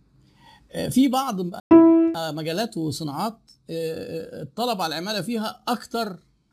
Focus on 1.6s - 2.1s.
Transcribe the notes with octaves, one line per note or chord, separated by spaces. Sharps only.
E4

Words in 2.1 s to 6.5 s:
مجالات وصناعات الطلب على العمالة فيها أكتر